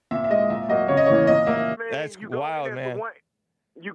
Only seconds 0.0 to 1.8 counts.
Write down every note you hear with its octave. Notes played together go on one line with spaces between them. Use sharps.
A#2 E5
E5
G#3 D#5
A#2 E5
F#3 A#3 D#5
C#3 C#5
D#5
E3 A#3 C#5
A#2 D#5
A#3 E5